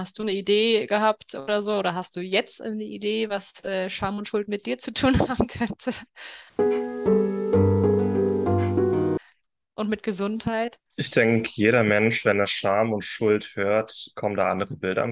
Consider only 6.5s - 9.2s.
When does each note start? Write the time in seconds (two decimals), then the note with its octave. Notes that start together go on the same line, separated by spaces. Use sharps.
6.59 B3 G#4
7.06 G3 A4
7.53 G2 A#4
7.84 G#4
7.99 B3
8.15 G4
8.46 G2 F4
8.77 F#4
8.93 D#3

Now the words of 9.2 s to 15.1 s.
Und mit Gesundheit? Ich denke, jeder Mensch, wenn er Scham und Schuld hört, kommen da andere Bilder im